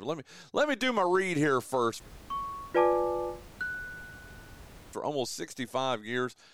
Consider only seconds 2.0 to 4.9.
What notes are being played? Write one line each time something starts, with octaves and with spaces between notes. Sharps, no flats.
C#6
F4 B4 D5 G#5 A5 D6
F#6